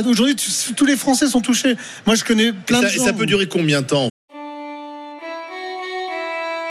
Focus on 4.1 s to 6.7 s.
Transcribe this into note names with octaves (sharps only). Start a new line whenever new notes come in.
D4
E4
F#4
F#4
E4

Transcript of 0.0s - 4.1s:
Aujourd'hui, tous les Français sont touchés. Moi, je connais Et plein ça, de et ça peut durer combien de temps en